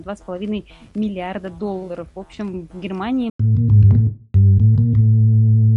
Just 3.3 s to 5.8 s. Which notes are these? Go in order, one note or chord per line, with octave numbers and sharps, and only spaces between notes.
A2
A#2
G#2
G2
A#2
A2
G2
A2
A#2
A2